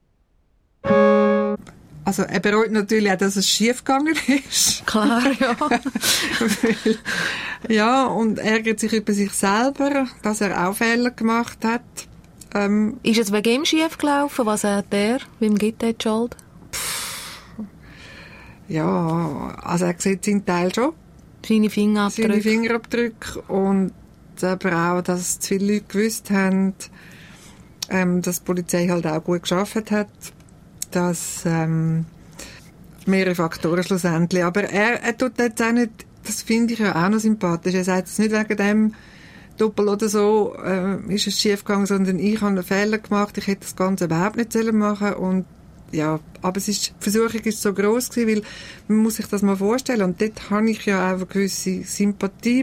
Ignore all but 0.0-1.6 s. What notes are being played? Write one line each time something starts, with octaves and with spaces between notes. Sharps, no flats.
G#3 C#5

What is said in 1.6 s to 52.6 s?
also er bereut natürlich auch, dass es schiefgegangen ist. Klar, ja. Weil, ja, und ärgert sich über sich selber, dass er auch Fehler gemacht hat. Ähm, Ist es wegen ihm schief gelaufen? Was hat er? Wem gibt er die Schuld? ja, also er sieht seinen Teil schon, Seine Fingerabdrücke? seine Fingerabdrücke und aber auch, dass zu viele Leute gewusst haben, ähm, dass die Polizei halt auch gut geschafft hat, dass ähm, mehrere Faktoren schlussendlich. Aber er, er tut jetzt auch nicht, das finde ich ja auch noch sympathisch, er sagt es nicht wegen dem Doppel oder so, äh, ist es schief gegangen, sondern ich habe einen Fehler gemacht, ich hätte das Ganze überhaupt nicht sollen machen und ja, aber es ist, die Versuchung ist so groß gewesen, weil man muss sich das mal vorstellen und dort habe ich ja auch eine gewisse Sympathie